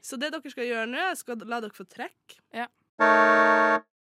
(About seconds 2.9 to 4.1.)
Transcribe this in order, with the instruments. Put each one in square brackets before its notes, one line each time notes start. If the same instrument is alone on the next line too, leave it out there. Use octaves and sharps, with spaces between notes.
[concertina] A3 D#4 A#4 C#5 A5